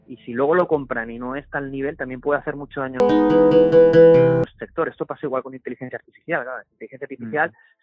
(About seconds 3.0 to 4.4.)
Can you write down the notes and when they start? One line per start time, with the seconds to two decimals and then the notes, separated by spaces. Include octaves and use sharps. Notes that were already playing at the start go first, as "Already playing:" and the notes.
Already playing: G#3 B3
3.09 D#4
3.30 E3
3.51 E3
3.72 E3
3.93 E3
4.14 C3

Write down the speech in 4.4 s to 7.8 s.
al sector. Esto pasa igual con inteligencia artificial. ¿verdad? Inteligencia artificial mm.